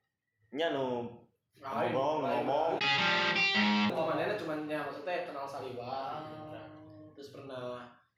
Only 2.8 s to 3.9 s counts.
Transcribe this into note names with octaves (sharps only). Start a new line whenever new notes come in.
C#4 G#4
F3 G3
G4
G#2